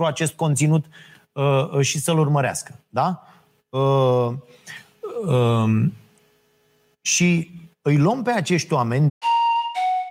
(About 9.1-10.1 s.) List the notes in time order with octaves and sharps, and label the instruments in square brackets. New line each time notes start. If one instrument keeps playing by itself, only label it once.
[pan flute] A#5
F#5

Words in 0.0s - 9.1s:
acest conținut uh, și să-l urmărească. Da? Uh, uh, și îi luăm pe acești oameni